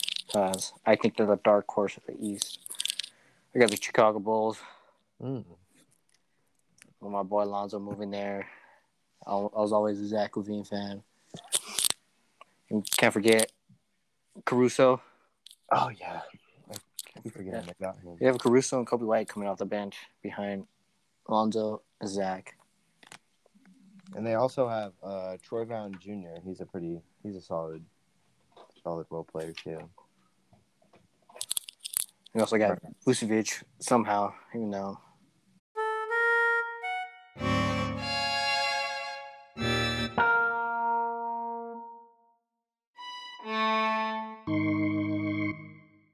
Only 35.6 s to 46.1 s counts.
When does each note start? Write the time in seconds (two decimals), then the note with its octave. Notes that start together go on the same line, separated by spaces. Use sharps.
35.77 A4
36.10 A#4
36.83 F#5
37.38 D2 G#2 F#3 C4 D5 C#6
38.00 C#5 F5 G#5
39.59 D#2 A#2 G4 E6 A6
40.18 A#3 A#4
42.99 B5
43.42 A3
44.47 G#2 D#3 D#4 C6 C#6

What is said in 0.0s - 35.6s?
because I think they're the dark horse of the East. I got the Chicago Bulls. Mm. With my boy Lonzo moving there. I, I was always a Zach LaVine fan. And can't forget Caruso. Oh yeah, I keep forgetting got him. You have Caruso and Coby White coming off the bench behind Lonzo and Zach. And they also have uh, Troy Brown Jr. He's a pretty, he's a solid, solid role player too. You also got Vucevic somehow, even though